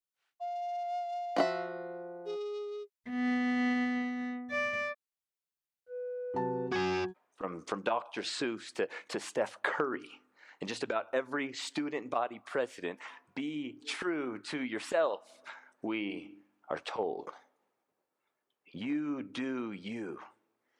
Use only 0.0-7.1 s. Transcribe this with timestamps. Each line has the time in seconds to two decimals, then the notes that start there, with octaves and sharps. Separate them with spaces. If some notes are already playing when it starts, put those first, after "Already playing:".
0.40 F5
1.36 F3 F#4 E5
2.25 G#4
3.09 B3
4.51 D5
5.89 B4
6.34 C3 F#3 A5
6.72 F#3 F#4 G#5 G#6